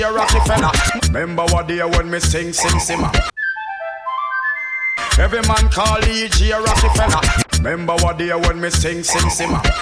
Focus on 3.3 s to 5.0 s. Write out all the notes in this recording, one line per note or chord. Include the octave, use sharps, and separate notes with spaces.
A6
G6
A5
G5
E5
C6
D6
G6
A6
C7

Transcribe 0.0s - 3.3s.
a Rockefeller. Remember what day when me sing, sing, simmer.